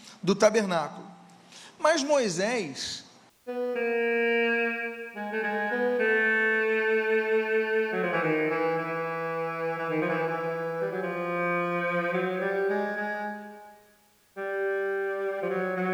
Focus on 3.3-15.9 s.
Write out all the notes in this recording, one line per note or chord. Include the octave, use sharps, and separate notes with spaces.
B3
A#3
G#3
A3
G#3
B3
A3
F#3
F3
E3
D#3
E3
E3
E3
D#3
F3
E3
E3
G3
F#3
F3
F#3
G3
G#3
G#3
G3
F3
F#3
F#3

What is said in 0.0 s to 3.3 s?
do tabernáculo. Mas Moisés,